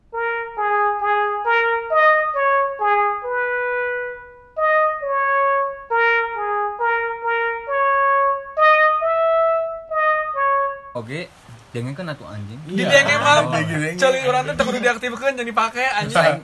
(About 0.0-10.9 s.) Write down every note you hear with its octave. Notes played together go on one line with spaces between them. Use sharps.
A#4
G#4
G#4
A#4
D#5
C#5
G#4
B4
D#5
C#5
A#4
G#4
A#4
A#4
C#5
D#5
E5
D#5
C#5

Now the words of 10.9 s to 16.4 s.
oge jangan kan atuh anjing. Di Oh, gini. cari urang teh kudu diaktifkeun jadi dipake anjing.